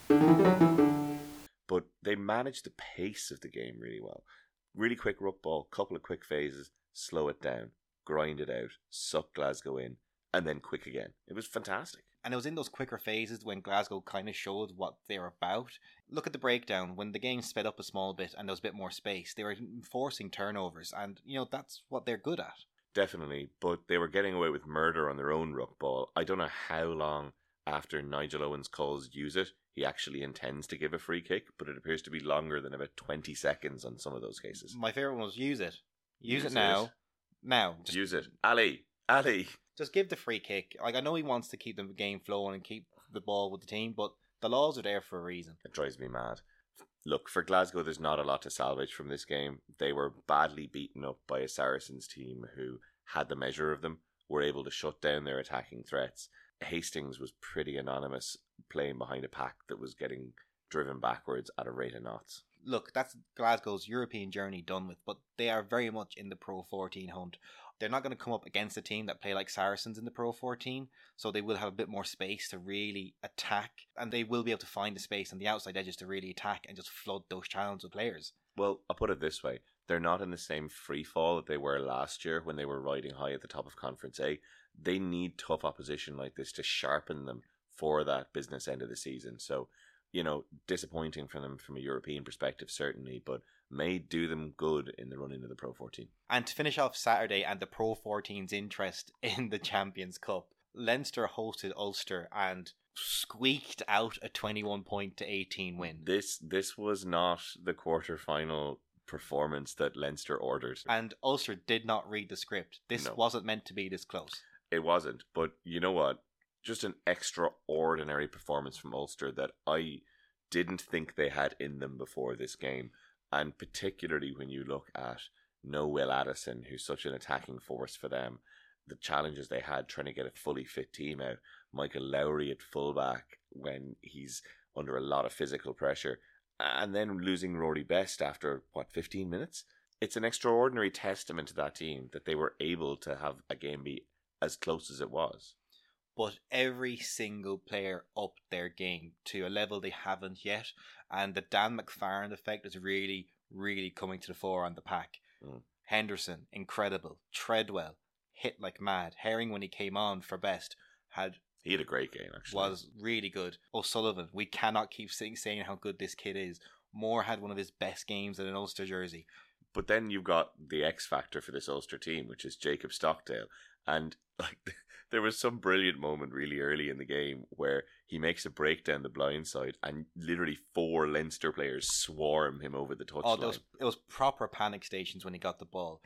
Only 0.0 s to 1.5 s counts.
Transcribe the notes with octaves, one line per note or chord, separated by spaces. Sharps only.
D3
D#3
E3
G3
F#3
E3
D3